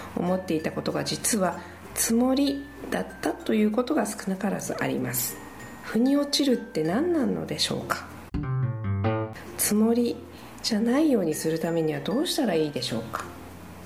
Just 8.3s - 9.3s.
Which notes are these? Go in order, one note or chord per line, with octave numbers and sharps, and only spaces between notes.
D3
C3
A2
G2
A2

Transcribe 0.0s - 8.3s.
思っていたことが実はつもりだったということが少なからずあります。腑に落ちるって何なのでしょうか？